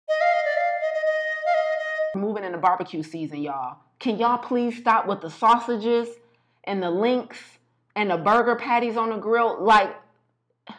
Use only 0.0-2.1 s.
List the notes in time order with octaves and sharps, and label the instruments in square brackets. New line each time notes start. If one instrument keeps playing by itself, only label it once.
[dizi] D#5
F5
D#5
D5
F5
D#5
D#5
D#5
F5
D#5
D#5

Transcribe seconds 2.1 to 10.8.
moving into barbecue season, y'all. Can y'all please stop with the sausages and the links and the burger patties on the grill? Like